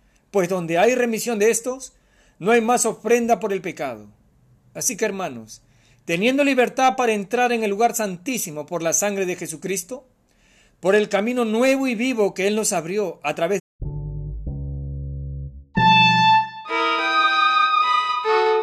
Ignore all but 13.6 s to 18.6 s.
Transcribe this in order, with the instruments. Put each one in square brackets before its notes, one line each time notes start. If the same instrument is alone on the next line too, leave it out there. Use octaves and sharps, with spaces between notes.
[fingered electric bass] G#1 D3
C#2
[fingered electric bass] B2 F3 G3 [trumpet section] A5
[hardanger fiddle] E4 A#4 [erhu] D#6
[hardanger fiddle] G5
B5
F#4 A4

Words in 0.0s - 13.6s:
pues donde hay remisión de estos, no hay más ofrenda por el pecado. Así que hermanos, teniendo libertad para entrar en el lugar santísimo por la sangre de Jesucristo, por el camino nuevo y vivo que Él nos abrió a través